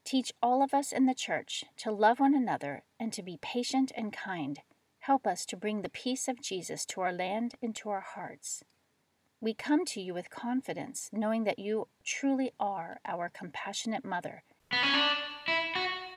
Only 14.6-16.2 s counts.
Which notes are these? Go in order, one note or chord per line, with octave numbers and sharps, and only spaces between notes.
B3
C#4
D4
E4
F#4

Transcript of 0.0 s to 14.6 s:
teach all of us in the Church to love one another and to be patient and kind. Help us to bring the peace of Jesus to our land and to our hearts. We come to you with confidence, knowing that you truly are our compassionate Mother,